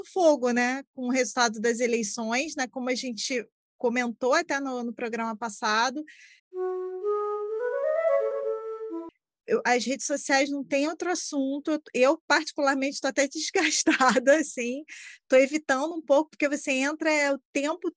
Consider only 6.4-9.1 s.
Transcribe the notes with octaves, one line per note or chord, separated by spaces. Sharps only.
F#4
G#4
A4
B4
C#5
D#5
E5
C#5
A4
C#5
A4
E4